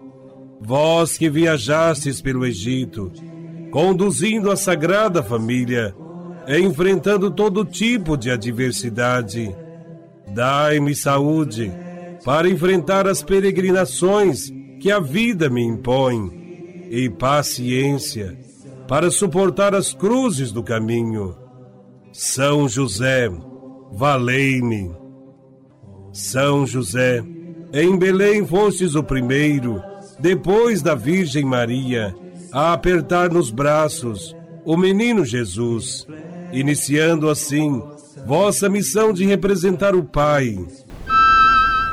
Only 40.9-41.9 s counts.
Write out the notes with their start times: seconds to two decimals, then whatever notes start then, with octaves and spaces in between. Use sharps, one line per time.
41.10 E6 G6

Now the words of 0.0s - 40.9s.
Vós que viajastes pelo Egito, conduzindo a Sagrada Família, enfrentando todo tipo de adversidade, dai-me saúde para enfrentar as peregrinações que a vida me impõe e paciência para suportar as cruzes do caminho. São José, valei-me. São José, em Belém fostes o primeiro, depois da Virgem Maria, a apertar nos braços o menino Jesus, iniciando assim vossa missão de representar o Pai